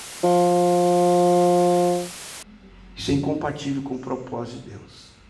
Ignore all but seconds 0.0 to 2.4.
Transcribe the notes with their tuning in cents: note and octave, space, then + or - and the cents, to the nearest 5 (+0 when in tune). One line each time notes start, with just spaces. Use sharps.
F3 +20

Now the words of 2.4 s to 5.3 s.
isso é incompatível com o propósito de Deus,